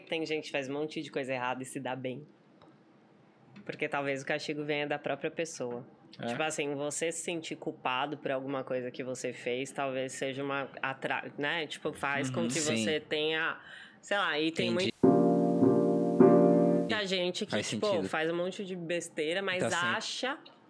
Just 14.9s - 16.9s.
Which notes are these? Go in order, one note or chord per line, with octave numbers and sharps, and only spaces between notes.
C#3 F3 A#3 D4 G4
C#3 F3 A#3 D4 G4
C#3 F3 A#3 D4 G4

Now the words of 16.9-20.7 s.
muita gente que, Faz tipo, sentido. faz um monte de besteira, mas Tá acha.